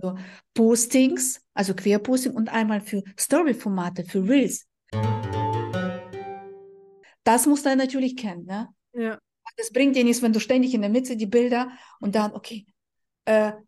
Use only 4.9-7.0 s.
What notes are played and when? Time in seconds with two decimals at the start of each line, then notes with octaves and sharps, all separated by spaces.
4.93 A2
5.03 A#2
5.23 G2
5.33 A2
5.53 A#2
5.73 F#3
6.13 G3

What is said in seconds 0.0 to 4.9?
für Postings, also Querposting und einmal für Story-Formate, für Reels